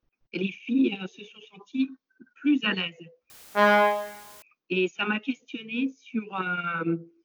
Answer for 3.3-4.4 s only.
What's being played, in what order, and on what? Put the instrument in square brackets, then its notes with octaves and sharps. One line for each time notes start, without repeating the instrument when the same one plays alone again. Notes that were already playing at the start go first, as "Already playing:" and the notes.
[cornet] G#3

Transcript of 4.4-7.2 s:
Et ça m'a questionné sur, euh,